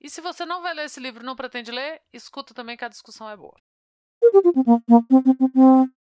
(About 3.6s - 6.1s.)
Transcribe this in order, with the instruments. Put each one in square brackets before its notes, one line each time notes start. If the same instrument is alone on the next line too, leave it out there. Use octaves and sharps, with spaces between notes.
[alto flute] A#4
G4
F4
C4
A#3
A#3
C4
C4
C4
C4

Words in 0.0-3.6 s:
E se você não vai ler esse livro não pretende ler, escuta também que a discussão é boa.